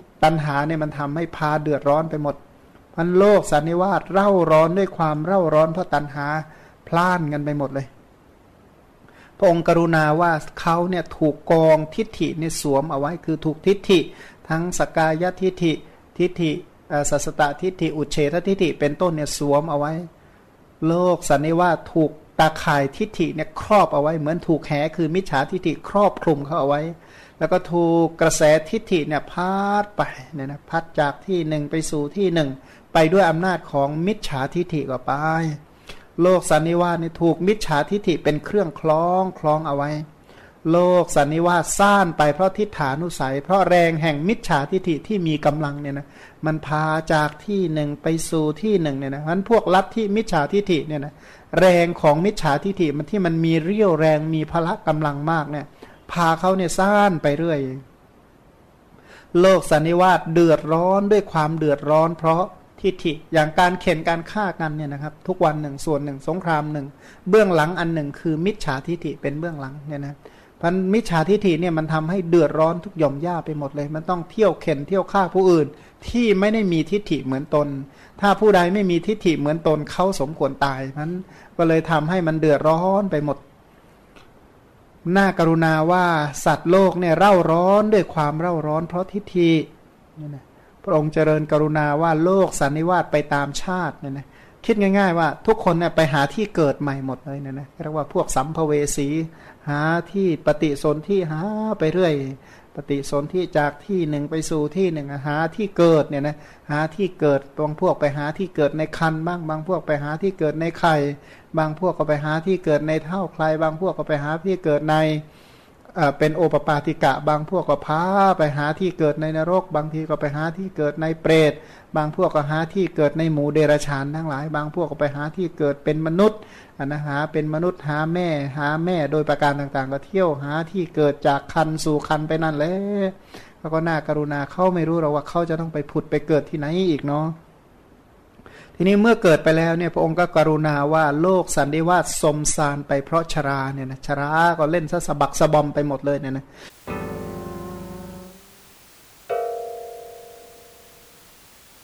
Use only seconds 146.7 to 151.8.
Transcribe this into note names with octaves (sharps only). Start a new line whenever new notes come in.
G#1 E2 F#3 G3 B3 F4 A4 D#7
G#4 A#4 B4 C#5 E5 F5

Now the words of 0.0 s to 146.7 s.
ตันหาเนี่ยมันทำให้พาเดือดร้อนไปหมดมันโลกสันนิวาสเร่าร้อนด้วยความเร่าร้อนเพราะตันหาพล่านกันไปหมดเลยพระองค์กรุณาว่าเขาเนี่ยถูกกองทิฏฐิเนี่ยสวมเอาไว้คือถูกทิฏฐิทั้งสกายทิฏฐิทิฏฐิสัสตตทิฏฐิอุเฉททิฏฐิเป็นต้นเนี่ยสวมเอาไว้โลกสันนิวาถูกตาข่ายทิฏฐิเนี่ยครอบเอาไว้เหมือนถูกแหคือมิจฉาทิฏฐิครอบคลุมเขาเอาไว้แล้วก็ถูกกระแสทิฏฐิเนี่ยพัดไปเนี่ยนะพัดจากที่หนึ่งไปสู่ที่หนึ่งไปด้วยอำนาจของมิจฉาทิฏฐิก็ไปโลกสันนิวาสนี่ถูกมิจฉาทิฐิเป็นเครื่องคล้องคล้องเอาไว้โลกสันนิวาสซ่านไปเพราะทิฏฐานุสัย เพราะแรงแห่งมิจฉาทิฐิที่มีกำลังเนี่ยนะมันพาจากที่หนึ่งไปสู่ที่หนึ่งเนี่ยนะมันพวกลัทธิมิจฉาทิฐิเนี่ยนะแรงของมิจฉาทิฐิมันที่มันมีเรี่ยวแรงมีพละกำลังมากเนี่ยพาเขาเนี่ยซ่านไปเรื่อยโลกสันนิวาสเดือดร้อนด้วยความเดือดร้อน เพราะทิฏฐิอย่างการเข็นการฆ่ากันเนี่ยนะครับ ทุกวันหนึ่งส่วนหนึ่ง สงครามหนึ่งเบื้องหลังอันหนึ่ง คือมิจฉาทิฏฐิเป็นเบื้องหลังเนี่ยนะพันมิจฉาทิฏฐิเนี่ยมันทำให้เดือดร้อนทุกหย่อมย่าไปหมดเลย มันต้องเที่ยวเข็นเที่ยวฆ่าผู้อื่นที่ไม่ได้มีทิฏฐิเหมือนตนถ้าผู้ใดไม่มีทิฏฐิเหมือนตนเขาสมควรตายนั้นก็เลยทำให้มันเดือดร้อนไปหมดน่ากรุณาว่าสัตว์โลกเนี่ยเร่าร้อนด้วยความเร่าร้อนเพราะทิฏฐิเนี่ยนะพระองค์เจริญกรุณาว่าโลกสันนิวาสไปตามชาติเนี่ยนะคิดง่าย ๆ ว่าทุกคนเนี่ยไปหาที่เกิดใหม่หมดเลยเนี่ยนะเรียกว่าพวกสัมภเวสีหาที่ปฏิสนธิหาไปเรื่อยปฏิสนธิจากที่หนึ่งไปสู่ที่หนึ่งหาที่เกิดเนี่ยนะหาที่เกิดบางพวกไปหาที่เกิดในคันบ้างบางพวกไปหาที่เกิดในไข่บางพวกก็ไปหาที่เกิดในเท่าใคร บางพวกก็ไปหาที่เกิดในเป็นโอปปาติกะบางพวกก็พาไปหาที่เกิดในนรก บางทีก็ไปหาที่เกิดในเปรตบางพวกก็หาที่เกิดในหมูเดรัจฉานทั้งหลาย บางพวกก็ไปหาที่เกิดเป็นมนุษย์นะหาเป็นมนุษย์หาแม่หาแม่โดยประการต่างๆ ก็เที่ยวหาที่เกิดจากคันสู่คันไปนั่นแหละแล้วก็น่ากรุณาเขาไม่รู้หรอกว่าเขาจะต้องไปผุดไปเกิดที่ไหนอีกเนาะทีนี้เมื่อเกิดไปแล้วเนี่ยพระองค์ก็กรุณาว่าโลกสันนิวาสสมสารไปเพราะชราเนี่ยนะชราก็เล่นซะสะบักสะบอมไปหมดเลยเนี่ยนะ